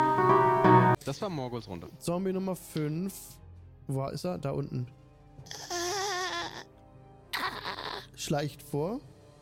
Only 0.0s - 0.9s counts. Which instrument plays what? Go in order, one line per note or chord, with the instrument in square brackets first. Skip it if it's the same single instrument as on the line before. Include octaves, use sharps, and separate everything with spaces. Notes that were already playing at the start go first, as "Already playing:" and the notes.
Already playing: [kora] C3 D#4
F#4
E4 G4
B2 F#3 D#4 F#4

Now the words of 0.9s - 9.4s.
Das war Morgos Runde. Zombie Nummer 5. Wo ist er? Da unten. Schleicht vor.